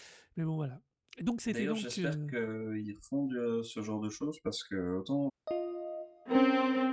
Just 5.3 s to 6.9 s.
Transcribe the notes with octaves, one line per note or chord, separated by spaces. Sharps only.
F4 D#5
C4 C#4 A#4